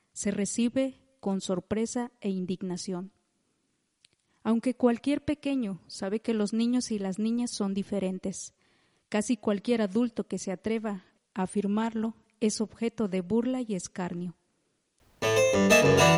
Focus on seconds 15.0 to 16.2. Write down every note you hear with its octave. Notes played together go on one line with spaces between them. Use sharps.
A2 A3
C5
G2
A3 A#3 D#5 E5 G#5 A5
C#2 F#2
E3 D4 E4 F#4 A#4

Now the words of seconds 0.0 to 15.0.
se recibe con sorpresa e indignación. Aunque cualquier pequeño sabe que los niños y las niñas son diferentes, casi cualquier adulto que se atreva a afirmarlo es objeto de burla y escarnio.